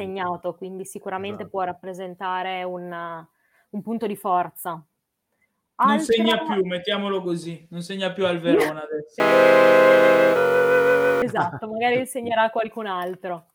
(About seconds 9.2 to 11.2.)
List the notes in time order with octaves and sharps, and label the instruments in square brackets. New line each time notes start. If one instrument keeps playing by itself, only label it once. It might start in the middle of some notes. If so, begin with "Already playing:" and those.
Already playing: [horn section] C3 E3 G#3
[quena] C5
[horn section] F#2 C#3 F#3 A#3 [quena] B4